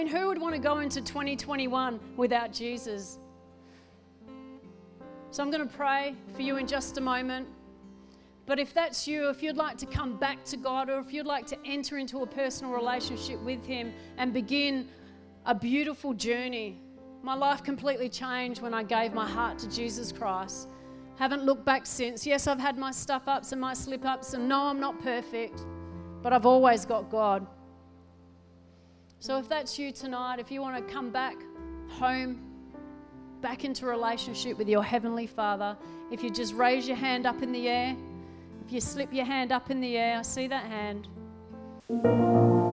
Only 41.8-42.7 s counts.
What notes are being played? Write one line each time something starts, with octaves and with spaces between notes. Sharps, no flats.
A#3
A#1 A#4
A#2
A#1
F3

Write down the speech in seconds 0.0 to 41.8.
who would want to go into 2021 without Jesus? So I'm going to pray for you in just a moment. But if that's you, if you'd like to come back to God, or if you'd like to enter into a personal relationship with Him and begin a beautiful journey, my life completely changed when I gave my heart to Jesus Christ. Haven't looked back since. Yes, I've had my stuff ups and my slip ups, and no, I'm not perfect, but I've always got God. So if that's you tonight, if you want to come back home, back into relationship with your Heavenly Father, if you just raise your hand up in the air, if you slip your hand up in the air, I see that hand.